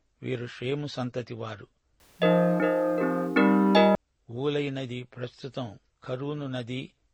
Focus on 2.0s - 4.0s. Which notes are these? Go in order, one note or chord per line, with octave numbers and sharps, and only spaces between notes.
F3 D#4 A#4 D#5
F3 D#4 A#4 D#5
C4 D#4 G4 A#4
G3 C4 D#4 G4 A#4
F4 A#4 D#5 G#5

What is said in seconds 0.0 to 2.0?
వీరు షేము సంతతివారు